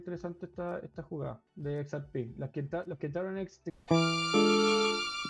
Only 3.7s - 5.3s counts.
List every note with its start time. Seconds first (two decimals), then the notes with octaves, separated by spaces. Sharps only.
3.91 E3 D6 F6
4.34 G#3 D4 F4 A4